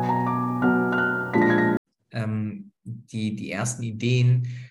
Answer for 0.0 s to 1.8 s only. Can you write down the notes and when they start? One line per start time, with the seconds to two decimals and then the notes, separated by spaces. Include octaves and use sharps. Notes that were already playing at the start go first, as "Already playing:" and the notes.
Already playing: B2 F#3 B3 G#5
0.09 A#5
0.26 D6
0.62 B2 F#3 B3 F6
0.92 F6
0.98 F#6
1.34 A#2 F3 G#3 D4 B6
1.42 A#6
1.50 G#6
1.58 A#6